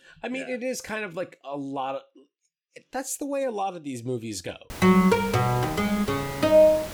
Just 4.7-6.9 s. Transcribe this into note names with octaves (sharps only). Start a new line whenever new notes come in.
F#3
A#4
B2
D#2
G#3
C#3
D#4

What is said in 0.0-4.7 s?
I mean, yeah. it is kind of like a lot of. That's the way a lot of these movies go.